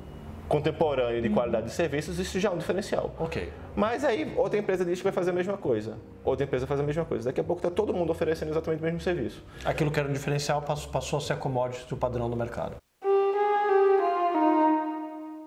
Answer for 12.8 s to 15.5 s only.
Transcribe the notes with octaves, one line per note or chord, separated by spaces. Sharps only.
G4
G#4
G4
F4
D#4